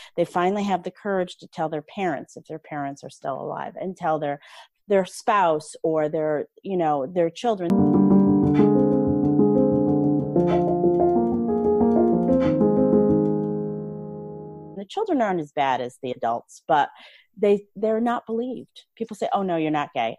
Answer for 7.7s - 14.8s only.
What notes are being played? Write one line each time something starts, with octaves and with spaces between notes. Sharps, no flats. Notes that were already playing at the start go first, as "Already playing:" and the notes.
Already playing: G3 A#3
D3
G3
G3
D3
D3
G#3
C4
C4
D3
D3
G#3
C4
D3
D3
D3
D3
F3
F4
F4
F3
F4
A#3
A#3
G#4
G#4
A#3
F4
F3
C4
D#3
G#3
C4
G#3
D#3